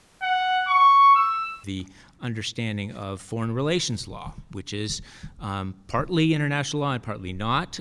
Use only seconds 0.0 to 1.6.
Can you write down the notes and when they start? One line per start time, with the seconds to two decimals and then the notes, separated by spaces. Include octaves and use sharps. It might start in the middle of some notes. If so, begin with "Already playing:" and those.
0.22 F#5
0.68 C#6
1.15 E6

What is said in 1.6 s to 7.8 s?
the understanding of foreign relations law, which is um, partly international law and partly not.